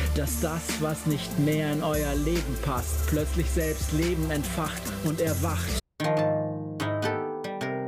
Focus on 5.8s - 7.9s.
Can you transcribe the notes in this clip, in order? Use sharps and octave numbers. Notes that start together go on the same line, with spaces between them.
D#3 F3
G#2 A5
G#2 G#3 D#4 E4
B3 G4 A4
G3
C3 A#4